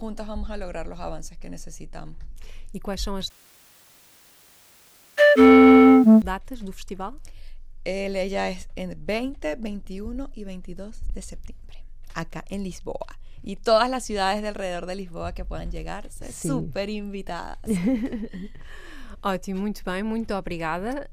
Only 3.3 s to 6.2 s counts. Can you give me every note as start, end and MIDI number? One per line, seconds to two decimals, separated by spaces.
5.18 5.35 74
5.37 6.02 60
5.37 5.97 69
6.05 6.17 57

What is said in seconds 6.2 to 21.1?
datas do festival? El ella es en 20, 21 y 22 de septiembre, acá en Lisboa. Y todas las ciudades de alrededor de Lisboa que puedan llegarse, Sí. súper invitadas. Ótimo, muito bem, muito obrigada.